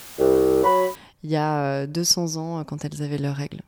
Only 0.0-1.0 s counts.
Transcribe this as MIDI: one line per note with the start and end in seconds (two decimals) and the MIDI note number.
0.19 0.63 36
0.63 0.84 54
0.63 0.84 83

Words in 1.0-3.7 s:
il y a 200 ans quand elles avaient leurs règles?